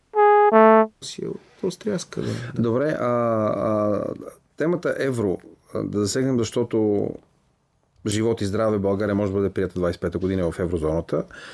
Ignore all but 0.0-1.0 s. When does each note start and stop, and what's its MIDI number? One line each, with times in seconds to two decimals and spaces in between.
0.16 0.49 68
0.52 0.82 57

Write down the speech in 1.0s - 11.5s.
си е то стряска, да. Добре, а, а темата евро, да засегнем, защото живот и здраве България може да бъде прията 25-та година в еврозоната.